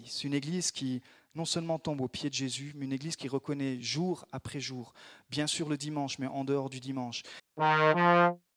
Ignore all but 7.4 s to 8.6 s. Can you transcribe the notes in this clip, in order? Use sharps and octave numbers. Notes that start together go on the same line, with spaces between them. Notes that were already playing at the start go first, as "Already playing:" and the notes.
D#3
F3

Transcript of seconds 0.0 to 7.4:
C'est une Église qui non seulement tombe au pied de Jésus, mais une Église qui reconnaît jour après jour, bien sûr le dimanche, mais en dehors du dimanche,